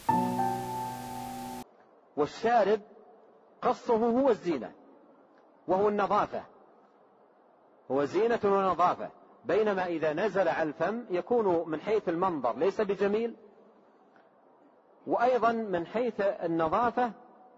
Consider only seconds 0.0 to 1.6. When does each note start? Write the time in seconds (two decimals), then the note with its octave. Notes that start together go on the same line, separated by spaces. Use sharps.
0.09 B2 A5
0.13 F#3
0.39 G5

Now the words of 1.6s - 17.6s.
والشارب قصه هو الزينة وهو النظافة. هو زينة ونظافة. بينما إذا نزل على الفم يكون من حيث المنظر ليس بجميل. وأيضا من حيث النظافة